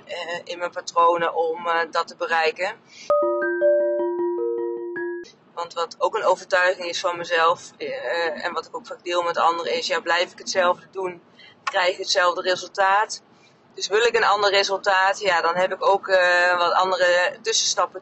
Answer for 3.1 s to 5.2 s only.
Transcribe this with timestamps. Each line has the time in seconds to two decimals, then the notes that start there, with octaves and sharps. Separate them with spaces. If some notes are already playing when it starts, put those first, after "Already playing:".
Already playing: D5 D#6
3.22 F4
3.42 F4 G6
3.61 D5
3.80 F4
3.99 F4
4.19 F4
4.38 A#4
4.58 F4
4.77 F4
4.96 F4 G#6